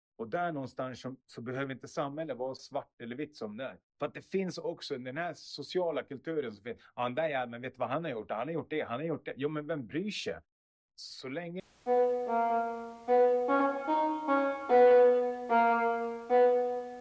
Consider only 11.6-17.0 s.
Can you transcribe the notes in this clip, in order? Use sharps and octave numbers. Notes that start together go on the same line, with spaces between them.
B3
A#3
B3
C#4
D#4
C#4
B3
A#3
B3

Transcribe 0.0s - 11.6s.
Och där någonstans så, så, behöver inte samhället vara svart eller vitt som det är. För att det finns också den här sociala kulturen som finns. Ja, den där jäveln, vet du vad han har gjort? Han har gjort det, han har gjort det. Jo, men vem bryr sig? Så länge